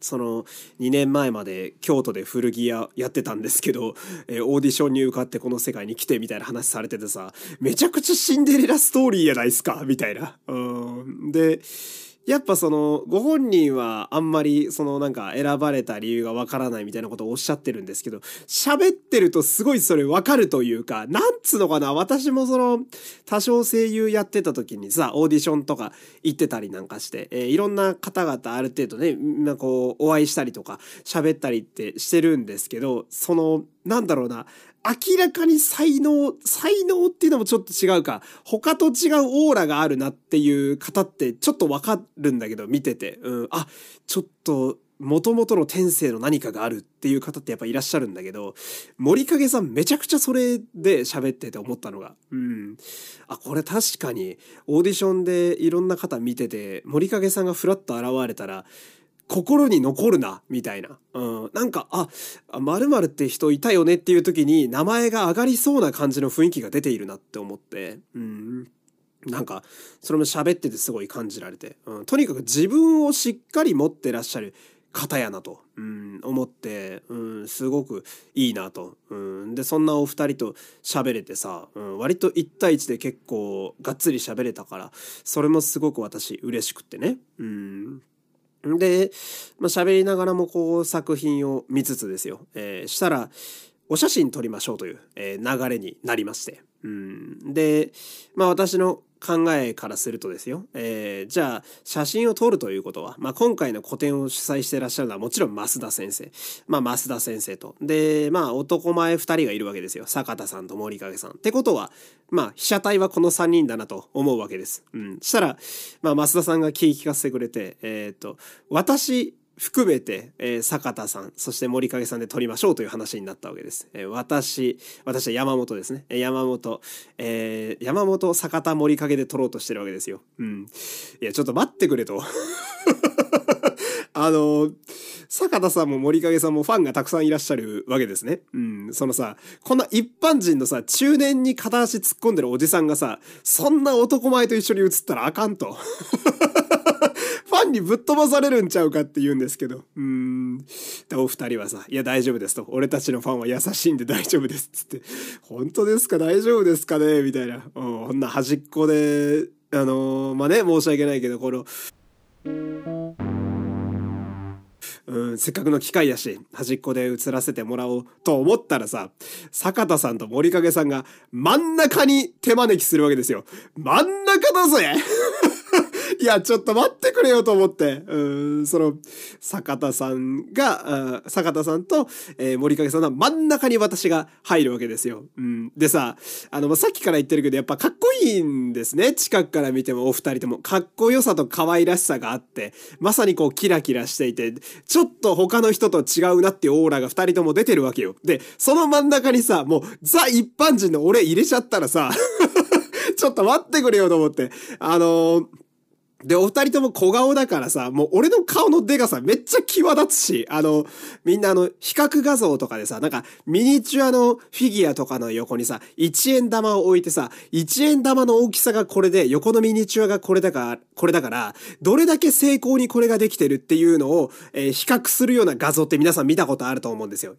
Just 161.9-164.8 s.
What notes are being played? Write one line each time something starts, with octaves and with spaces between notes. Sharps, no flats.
D#3 C#4
E3
E1 G2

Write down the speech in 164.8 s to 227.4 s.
うん、せっかくの機会だし、端っこで映らせてもらおうと思ったらさ、坂田さんと森影さんが真ん中に手招きするわけですよ。真ん中だぜいや、ちょっと待ってくれよと思って、うん、その、坂田さんが、坂田さんと、えー、森影さんの真ん中に私が入るわけですよ。うん。でさ、あの、まさっきから言ってるけど、やっぱかっこいいんですね。近くから見てもお二人とも。かっこよさと可愛らしさがあって、まさにこうキラキラしていて、ちょっと他の人と違うなっていうオーラが二人とも出てるわけよ。で、その真ん中にさ、もうザ一般人の俺入れちゃったらさ、ちょっと待ってくれよと思って。あのーで、お二人とも小顔だからさ、もう俺の顔のデカさめっちゃ際立つし、あの、みんなあの、比較画像とかでさ、なんか、ミニチュアのフィギュアとかの横にさ、1円玉を置いてさ、1円玉の大きさがこれで、横のミニチュアがこれだから、これだから、どれだけ成功にこれができてるっていうのを、えー、比較するような画像って皆さん見たことあると思うんですよ。